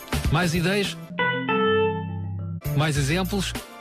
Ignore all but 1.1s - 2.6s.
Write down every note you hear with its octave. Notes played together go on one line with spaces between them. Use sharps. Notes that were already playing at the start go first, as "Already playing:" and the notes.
Already playing: F3
C3 B4
C4
G3 A4
G2
E3
G2
G2
G2
E3